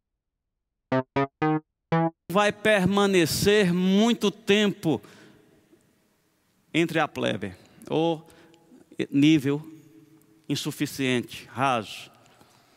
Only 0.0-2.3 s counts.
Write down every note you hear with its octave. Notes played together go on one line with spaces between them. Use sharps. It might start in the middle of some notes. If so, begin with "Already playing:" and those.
C3
C#3
D#3
E3